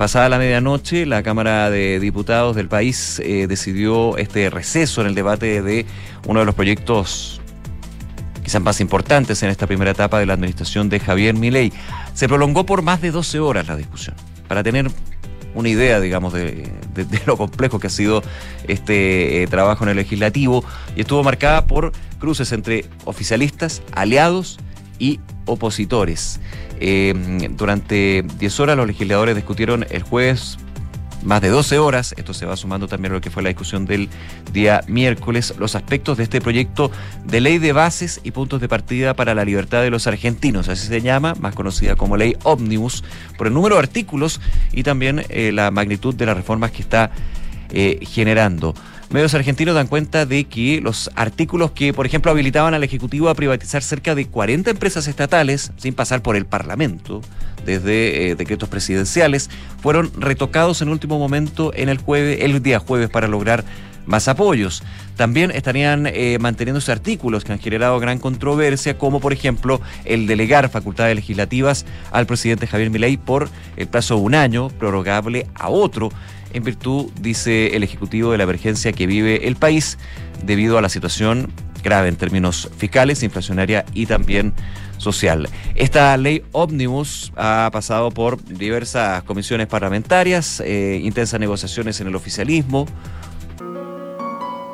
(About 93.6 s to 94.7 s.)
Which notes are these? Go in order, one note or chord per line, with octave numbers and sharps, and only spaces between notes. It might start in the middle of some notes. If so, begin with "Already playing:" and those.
Already playing: F3 A#3 D#6
C#4
C#4
A#3 C#6
C#4 B5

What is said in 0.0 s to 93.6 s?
Pasada la medianoche, la Cámara de Diputados del país eh, decidió este receso en el debate de uno de los proyectos quizás más importantes en esta primera etapa de la administración de Javier Milei. Se prolongó por más de 12 horas la discusión, para tener una idea, digamos, de, lo complejo que ha sido este eh, trabajo en el legislativo y estuvo marcada por cruces entre oficialistas, aliados y opositores. Eh, durante 10 horas los legisladores discutieron el jueves más de 12 horas, esto se va sumando también a lo que fue la discusión del día miércoles, los aspectos de este proyecto de ley de bases y puntos de partida para la libertad de los argentinos, así se llama, más conocida como ley Omnibus, por el número de artículos y también eh, la magnitud de las reformas que está eh, generando. Medios argentinos dan cuenta de que los artículos que, por ejemplo, habilitaban al Ejecutivo a privatizar cerca de 40 empresas estatales sin pasar por el Parlamento, desde eh, decretos presidenciales, fueron retocados en último momento en el jueves, el día jueves para lograr más apoyos. También estarían eh, manteniéndose artículos que han generado gran controversia, como por ejemplo el delegar facultades legislativas al presidente Javier Milei por el plazo de un año, prorrogable a otro en virtud, dice el Ejecutivo, de la emergencia que vive el país debido a la situación grave en términos fiscales, inflacionaria y también social. Esta ley ómnibus ha pasado por diversas comisiones parlamentarias, eh, intensas negociaciones en el oficialismo,